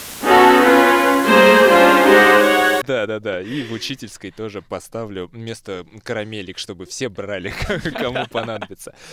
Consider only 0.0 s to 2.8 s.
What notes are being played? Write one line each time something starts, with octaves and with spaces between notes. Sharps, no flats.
B3 C#4 D#4 F#4 A4
C#4 F4 B4
G3 A3 A#3 G#4 C5
C#4 D4 F4 C5
G#3 D#4 G4 C5 F#5
C#5 F#5